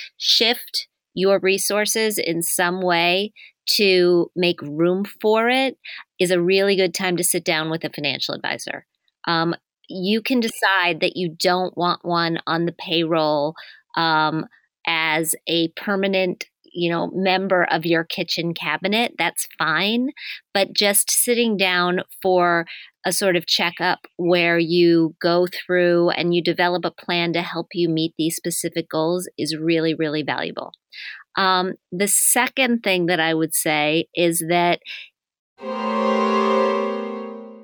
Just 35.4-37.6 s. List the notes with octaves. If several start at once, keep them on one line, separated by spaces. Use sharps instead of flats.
A3 B3 G4 A#4 C5 C#5